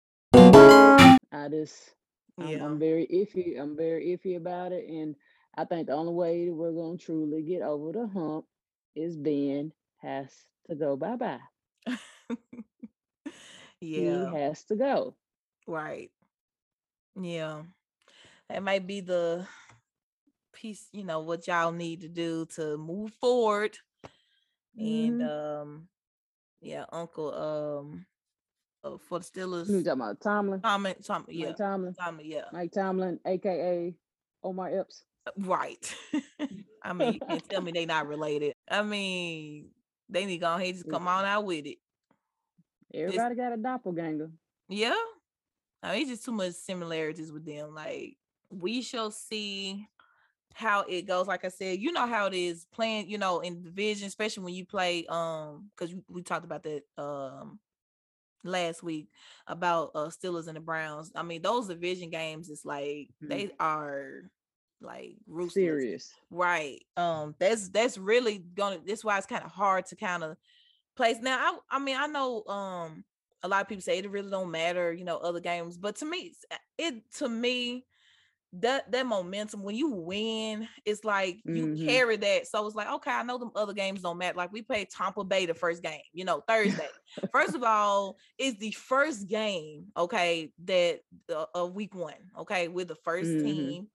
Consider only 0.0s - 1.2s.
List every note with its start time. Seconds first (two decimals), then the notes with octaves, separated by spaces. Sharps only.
0.34 B2 F#3 A#3 F4
0.53 C#3 A3 C#4 D#4 E4 G#4 A5
0.69 B5 C6
0.99 A2 F3 C4 D6